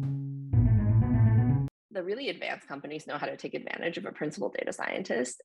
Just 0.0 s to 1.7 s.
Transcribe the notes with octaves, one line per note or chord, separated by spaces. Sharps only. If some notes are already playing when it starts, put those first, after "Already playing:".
Already playing: C#3 C#4
G#1 G#2 B2 B3
A2 A3
G#2 G#3
A2 A3
B2 B3
A2 A3
A2 A3
B2 B3
C#3 C#4